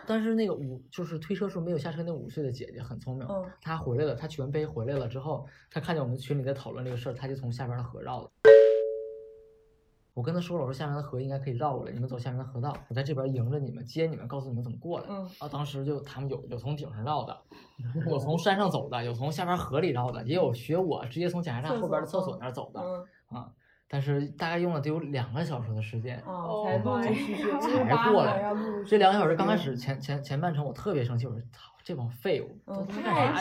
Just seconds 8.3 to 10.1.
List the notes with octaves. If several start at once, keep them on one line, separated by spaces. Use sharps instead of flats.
A4 C#5